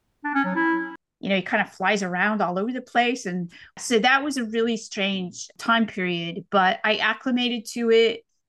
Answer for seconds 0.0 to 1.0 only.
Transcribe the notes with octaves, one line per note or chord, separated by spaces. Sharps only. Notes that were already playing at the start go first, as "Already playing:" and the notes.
D4
C#4
F#3
E4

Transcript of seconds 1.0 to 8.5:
you know he kind of flies around all over the place. And so that was a really strange time period but i acclimated to it